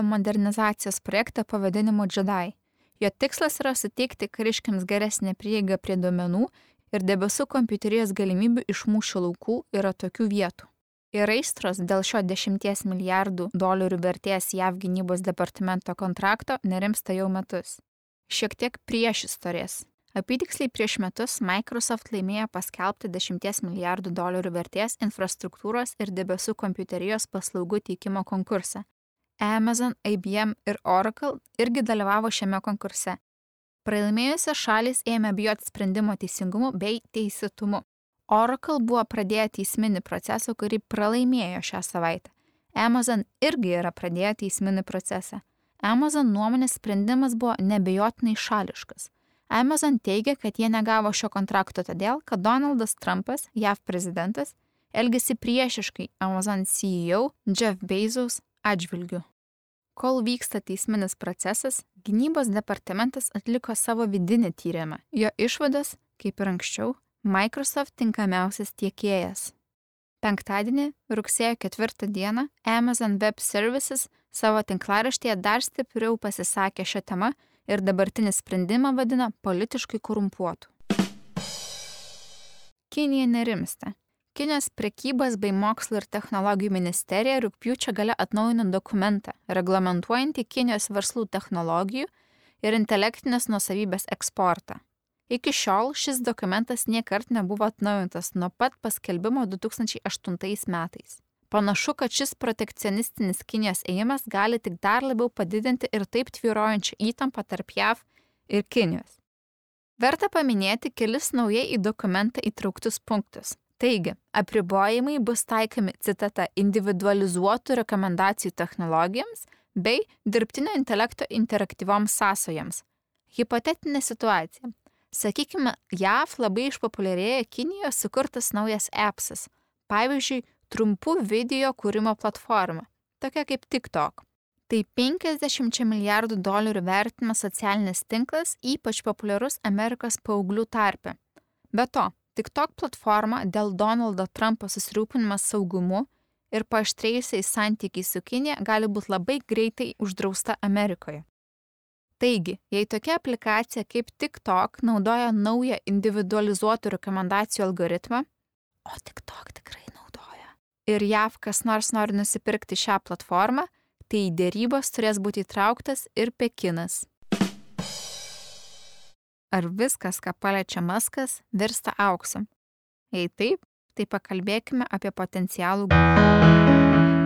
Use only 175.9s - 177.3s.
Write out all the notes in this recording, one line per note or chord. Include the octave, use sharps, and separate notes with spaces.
E2
G#3
E3
C#4
E3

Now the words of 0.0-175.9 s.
modernizacijos projektą pavadinimu Jedi. Jo tikslas yra suteikti kariškiams geresnę prieigą prie duomenų ir debesų kompiuterijos galimybių iš mūšio laukų yra tokių vietų. Ir aistros dėl šio 10 milijardų dolerių vertės JAV gynybos departamento kontrakto nerimsta jau metus. Šiek tiek prieš istorijas. Apytiksliai prieš metus Microsoft laimėjo paskelbti 10 milijardų dolerių vertės infrastruktūros ir debesų kompiuterijos paslaugų teikimo konkursą. Amazon, IBM ir Oracle irgi dalyvavo šiame konkurse. Pralaimėjusios šalis ėmė bijoti sprendimo teisingumu bei teisėtumu. Oracle buvo pradėję teisminį procesą, kurį pralaimėjo šią savaitę. Amazon irgi yra pradėję teisminį procesą. Amazon nuomonės sprendimas buvo nebejotinai šališkas. Amazon teigia, kad jie negavo šio kontrakto todėl, kad Donaldas Trumpas, JAV prezidentas, elgėsi priešiškai Amazon CEO Jeff Bezos atžvilgiu. Kol vyksta teisminis procesas, gynybos departamentas atliko savo vidinį tyrimą. Jo išvadas, kaip ir anksčiau, Microsoft tinkamiausias tiekėjas. Penktadienį, rugsėjo 4 dieną, Amazon Web Services savo tinklaraštėje dar stipriau pasisakė šią temą ir dabartinį sprendimą vadina politiškai korumpuotu. Kinija nerimsta. Kinijos prekybos bei mokslo ir technologijų ministerija rūpjūčio gale atnaujino dokumentą, reglamentuojantį Kinijos verslų technologijų ir intelektinės nusavybės eksportą. Iki šiol šis dokumentas niekart nebuvo atnaujintas nuo pat paskelbimo 2008 metais. Panašu, kad šis protekcionistinis Kinijos ėjimas gali tik dar labiau padidinti ir taip tvyrojančią įtampą tarp JAV ir Kinijos. Verta paminėti kelis naujai į dokumentą įtrauktus punktus. Taigi, apribojimai bus taikomi, citata, individualizuotų rekomendacijų technologijoms bei dirbtinio intelekto interaktyvioms sąsojoms. Hipotetinė situacija. Sakykime, JAV labai išpopuliarėja Kinijoje sukurtas naujas appsas. Pavyzdžiui, trumpų video kūrimo platforma, tokia kaip TikTok. Tai 50 milijardų dolerių vertinamas socialinis tinklas, ypač populiarus Amerikos paauglių tarpe. Be to, TikTok platforma dėl Donaldo Trumpo susirūpinimas saugumu ir paaštrėjusiais santykiais su Kinė gali būti labai greitai uždrausta Amerikoje. Taigi, jei tokia aplikacija kaip TikTok naudoja naują individualizuotų rekomendacijų algoritmą, o TikTok tikrai ir JAV kas nors nori nusipirkti šią platformą, tai į dėrybas turės būti įtrauktas ir Pekinas. Ar viskas, ką paliečia Maskas, virsta auksu? Jei taip, tai pakalbėkime apie potencialų